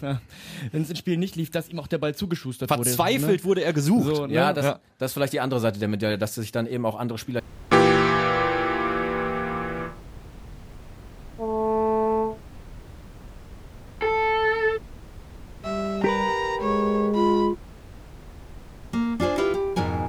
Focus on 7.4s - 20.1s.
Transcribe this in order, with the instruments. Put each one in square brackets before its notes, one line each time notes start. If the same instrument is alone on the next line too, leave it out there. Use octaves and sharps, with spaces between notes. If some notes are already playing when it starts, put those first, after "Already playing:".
[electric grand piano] A#2 E3 G4
[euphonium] A3
[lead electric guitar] A4
[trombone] G3 [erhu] E5
[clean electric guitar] G4 A#4 B4 [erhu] A#5
[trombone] G#3 [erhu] C#5
[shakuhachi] F4 [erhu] B5
[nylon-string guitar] A#3
D4 F4 G#4 C5
E4 F4 G4 B4
G4
F2 G#2 B2 A#4 G#5